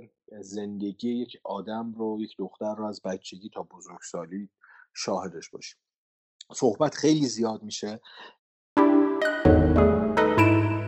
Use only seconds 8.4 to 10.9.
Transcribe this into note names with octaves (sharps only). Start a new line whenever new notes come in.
D4 E4 G4
D#5 F#6
G1 E2 G#2 D3 D#3 F#3
G3 A3 G#4
D#4 A4 B4 D#5
G#2 E4 A5 D7 E7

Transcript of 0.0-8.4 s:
زندگی یک آدم رو یک دختر رو از بچگی تا بزرگسالی شاهدش باشیم. صحبت خیلی زیاد میشه